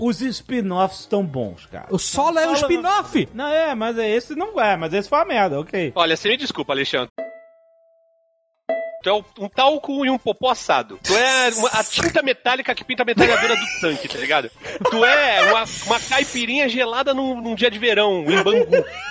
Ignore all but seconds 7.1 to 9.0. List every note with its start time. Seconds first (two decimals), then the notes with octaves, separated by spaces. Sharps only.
7.18 E5
8.69 E5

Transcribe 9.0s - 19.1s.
Tu é um talco e um popô assado. Tu é uma- a tinta metálica que pinta a metralhadora do tanque, tá ligado? Tu é uma, uma caipirinha gelada num, num dia de verão, em Bangu.